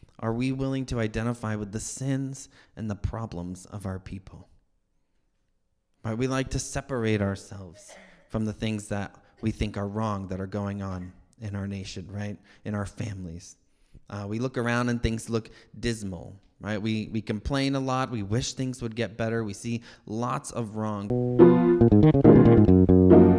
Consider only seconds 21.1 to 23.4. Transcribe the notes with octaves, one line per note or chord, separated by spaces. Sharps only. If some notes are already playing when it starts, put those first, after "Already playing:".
Already playing: B2
F3 B3 F4
A#2
G#2
D#3
C#3
A#2 D#3 G#3 C#4 F4
B2
A#2
G#2
F#2
F#2
F3 A#3 D#4 F#4